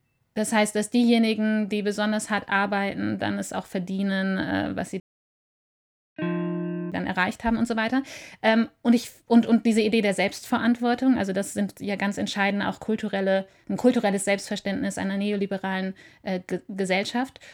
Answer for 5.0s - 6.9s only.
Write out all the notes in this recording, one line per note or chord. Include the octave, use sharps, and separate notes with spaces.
F3 D#4